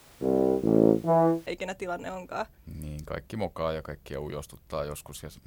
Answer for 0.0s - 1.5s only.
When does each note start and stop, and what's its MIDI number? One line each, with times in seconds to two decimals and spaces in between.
0.22 0.56 36
0.62 0.92 33
1.05 1.32 52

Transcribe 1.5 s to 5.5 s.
ikinä tilanne onkaan. Niin, kaikki mokaa ja kaikki ujostuttaa joskus, ja